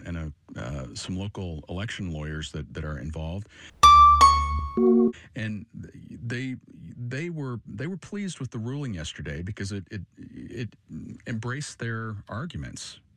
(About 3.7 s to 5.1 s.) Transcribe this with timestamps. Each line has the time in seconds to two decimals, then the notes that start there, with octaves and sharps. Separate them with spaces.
3.83 D2 D6
4.21 C#6
4.77 A#3 F#4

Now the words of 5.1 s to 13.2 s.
And they they were they were pleased with the ruling yesterday because it it, it embraced their arguments,